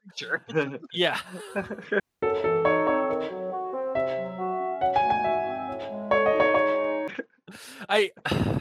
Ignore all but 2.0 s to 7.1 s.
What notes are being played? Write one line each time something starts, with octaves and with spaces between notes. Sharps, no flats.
F#2 A4
E3 A4
D#4 C#5
C4 C#5
D#3
F#3
F#4
C4
C3 E5
F#3
F#4
C#4
F#3 F#5
G#5
A3
G#5
F#4 E5
C4
A2
G#3
A4 C#5
D#5
D#4
C#5
G#3 C#5
D#4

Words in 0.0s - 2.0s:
creature. Yeah,